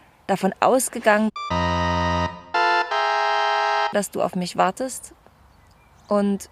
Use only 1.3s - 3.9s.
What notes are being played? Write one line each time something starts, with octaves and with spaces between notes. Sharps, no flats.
D6
F2 D#5 A#5 B5
F4 A4 B4 F5 A5
G#4 E5 G5 A#5 C6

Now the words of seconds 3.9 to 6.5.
dass du auf mich wartest und